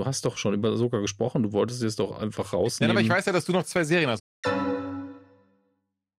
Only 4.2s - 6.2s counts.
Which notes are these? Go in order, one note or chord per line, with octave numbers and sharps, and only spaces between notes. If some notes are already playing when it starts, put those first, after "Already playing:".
G2 C#4 B4 E6 A6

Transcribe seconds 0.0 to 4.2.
Du hast doch schon über Soka gesprochen. Du wolltest es doch einfach rausnehmen. Ja, aber ich weiß ja, dass du noch zwei Serien hast.